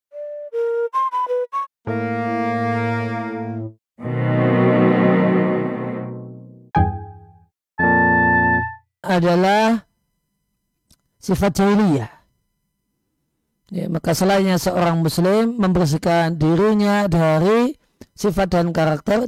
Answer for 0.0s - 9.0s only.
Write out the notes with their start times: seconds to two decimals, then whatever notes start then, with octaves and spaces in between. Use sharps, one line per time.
0.13 D5
0.52 A#4
0.93 C6
1.12 B5
1.28 B4
1.53 C#6
1.87 A2 A#3
4.01 B2 D#3 F#3 A3 C4
6.75 E2 G2 E3 G#4 G5 G#5
7.79 F2 A#2 A5